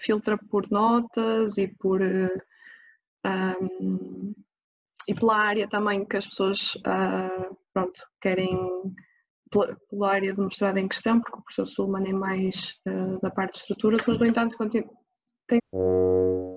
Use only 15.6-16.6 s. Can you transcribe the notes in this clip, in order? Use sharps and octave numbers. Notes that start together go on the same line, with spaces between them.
F#2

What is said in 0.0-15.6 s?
filtra por notas e por uh, ah, um, e pela área também que as pessoas pronto, querem pela, área demonstrada em questão, porque o professor Sulman é mais da parte de estrutura, mas no entanto tem